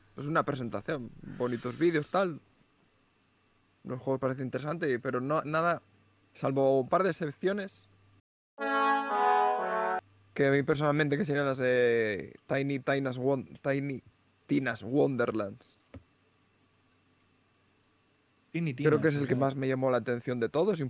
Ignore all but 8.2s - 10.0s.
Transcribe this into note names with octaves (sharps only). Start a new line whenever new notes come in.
A3 C#4
G#3 B3
F#3 A3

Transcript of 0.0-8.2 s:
es una presentación, bonitos vídeos, tal. Los juegos parecen interesantes, pero no nada, salvo un par de excepciones,